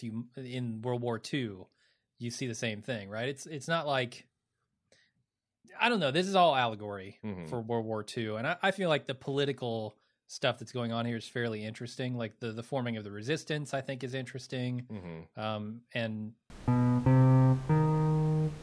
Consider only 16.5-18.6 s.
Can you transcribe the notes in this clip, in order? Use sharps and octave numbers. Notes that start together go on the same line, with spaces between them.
B2
C3
D#3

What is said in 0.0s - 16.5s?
You in World War II, you see the same thing, right? It's it's not like I don't know. This is all allegory Mhm. for World War II, and I, I feel like the political stuff that's going on here is fairly interesting. Like the the forming of the resistance, I think, is interesting Mhm. um, and